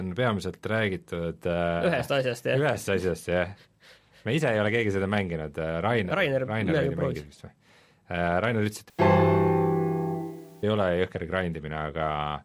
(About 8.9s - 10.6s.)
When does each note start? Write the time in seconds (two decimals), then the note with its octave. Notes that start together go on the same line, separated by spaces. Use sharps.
8.99 G2 E3 F#4 G4 C5 A5